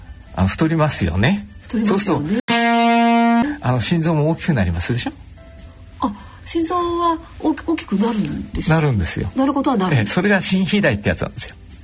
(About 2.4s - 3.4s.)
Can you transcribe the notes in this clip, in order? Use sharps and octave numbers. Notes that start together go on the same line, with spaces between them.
A#3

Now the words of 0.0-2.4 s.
あの太りますよね、ね、そうすると